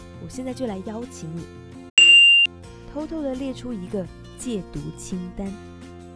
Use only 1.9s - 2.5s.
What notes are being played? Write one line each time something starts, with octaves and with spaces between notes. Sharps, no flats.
F7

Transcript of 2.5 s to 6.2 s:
偷偷的列出一个戒毒清单，